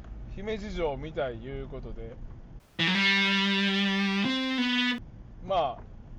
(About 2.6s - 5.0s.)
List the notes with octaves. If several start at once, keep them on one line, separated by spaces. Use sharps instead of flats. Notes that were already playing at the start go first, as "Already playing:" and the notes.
E3
F#3
G3
C4
B3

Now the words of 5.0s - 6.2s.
まあ